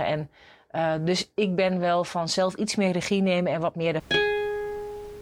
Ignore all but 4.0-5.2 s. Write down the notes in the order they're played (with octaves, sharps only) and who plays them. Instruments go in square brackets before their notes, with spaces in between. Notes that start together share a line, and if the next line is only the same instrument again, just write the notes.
[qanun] G#4 G#5